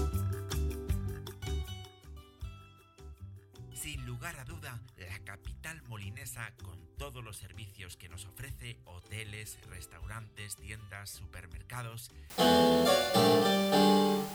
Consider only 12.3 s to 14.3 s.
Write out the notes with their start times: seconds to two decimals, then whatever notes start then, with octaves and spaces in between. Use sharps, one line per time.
12.38 E2 E3 F3 G#3 A3 B3
12.85 F#4 C#5 D5 F5
13.14 A#1 G#2 D#3 A3 G4 A5
13.42 G3 D5
13.72 D3 D#3 G3 G#3